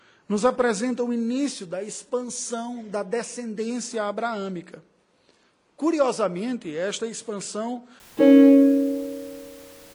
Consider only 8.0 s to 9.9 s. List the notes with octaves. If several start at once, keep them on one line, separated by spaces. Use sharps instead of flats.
C#4 D#4 A#4 C#5